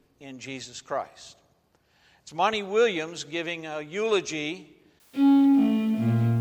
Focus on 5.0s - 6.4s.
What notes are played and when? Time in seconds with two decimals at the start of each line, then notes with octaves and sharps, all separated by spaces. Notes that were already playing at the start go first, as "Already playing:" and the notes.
5.15 C#4
5.56 A3
5.98 A#2